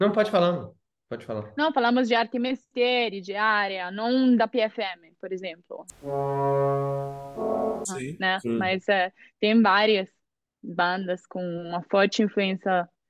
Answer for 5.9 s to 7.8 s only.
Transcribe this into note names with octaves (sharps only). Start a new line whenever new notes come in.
C#3
F2 A#2 F#3 G#3 A3